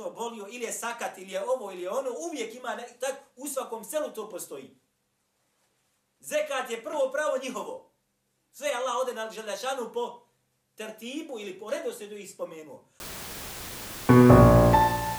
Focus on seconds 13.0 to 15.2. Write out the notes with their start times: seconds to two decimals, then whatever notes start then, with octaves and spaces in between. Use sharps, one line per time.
14.09 B2
14.29 A#1
14.73 A5